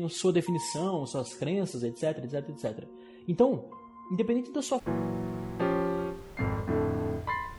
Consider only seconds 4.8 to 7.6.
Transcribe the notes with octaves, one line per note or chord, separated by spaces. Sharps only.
A#2 E3 F#3
F3 C#4 G4
G#1 F2 C7
F2 A2 D3
B5 C6 A6 C7